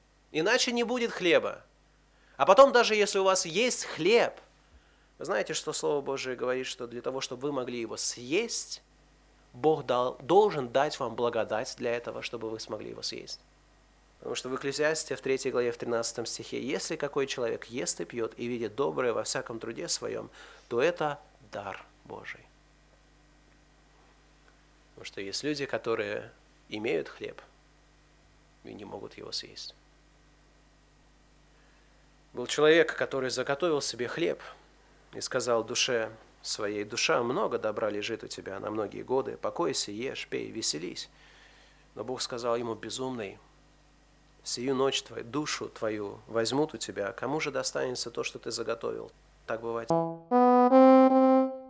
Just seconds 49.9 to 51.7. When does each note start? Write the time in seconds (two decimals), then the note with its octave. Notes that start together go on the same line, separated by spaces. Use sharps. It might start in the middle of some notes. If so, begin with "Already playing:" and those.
Already playing: E3
50.32 B3
50.71 C4
51.10 C4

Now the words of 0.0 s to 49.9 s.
Иначе не будет хлеба. А потом, даже если у вас есть хлеб, вы знаете, что Слово Божие говорит, что для того, чтобы вы могли его съесть, Бог дал, должен дать вам благодать для этого, чтобы вы смогли его съесть. Потому что в Экклезиасте в 3 главе, в 13 стихе, если какой человек ест и пьет и видит доброе во всяком труде своем, то это дар Божий. Потому что есть люди, которые имеют хлеб и не могут его съесть. Был человек, который заготовил себе хлеб и сказал душе, своей. Душа много добра лежит у тебя на многие годы. Покойся, ешь, пей, веселись. Но Бог сказал ему, безумный, сию ночь твою, душу твою возьмут у тебя, кому же достанется то, что ты заготовил? Так бывает